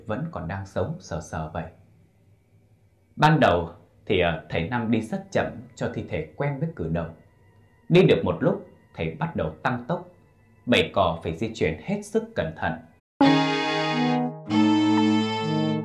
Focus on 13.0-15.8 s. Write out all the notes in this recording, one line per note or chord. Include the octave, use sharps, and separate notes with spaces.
D#3 C#4 D#4 G#4
B3
A2 D#4 A4
A5
D#3